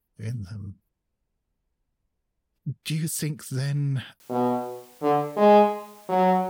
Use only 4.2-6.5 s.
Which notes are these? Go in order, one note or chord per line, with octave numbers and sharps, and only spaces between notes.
B2
D3
G#3
F#3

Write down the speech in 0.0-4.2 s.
in them. Do you think then